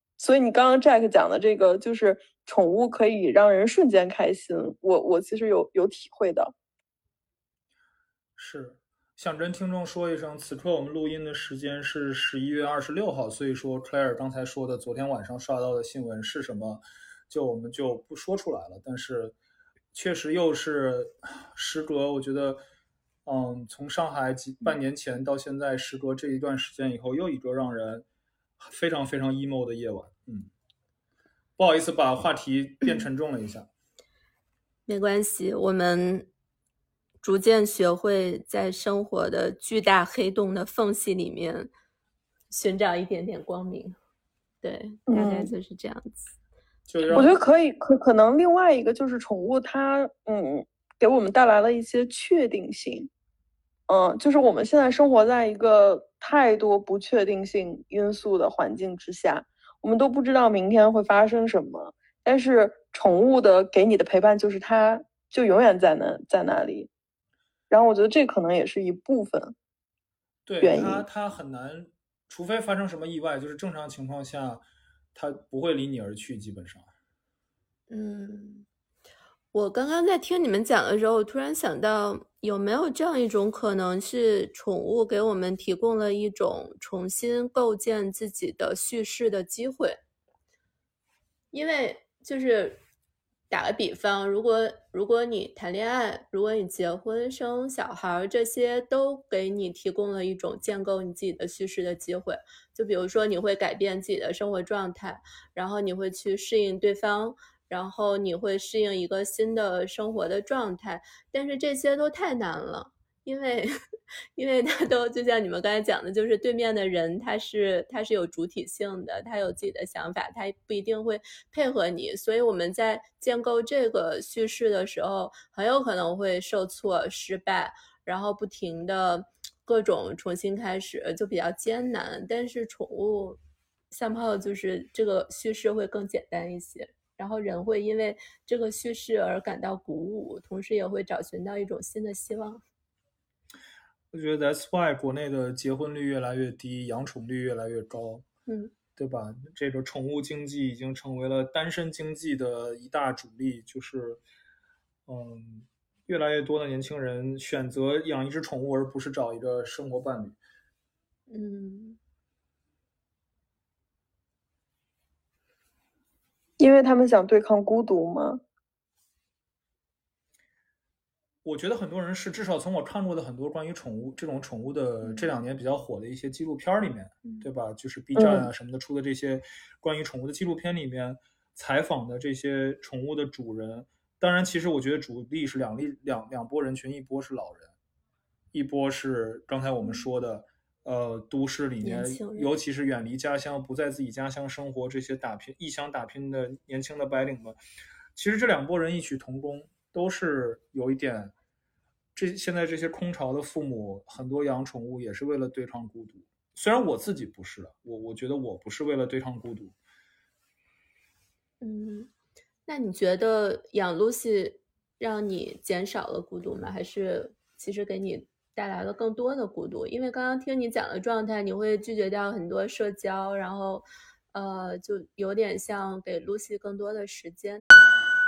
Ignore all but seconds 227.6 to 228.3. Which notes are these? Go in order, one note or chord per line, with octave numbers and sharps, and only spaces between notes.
F#6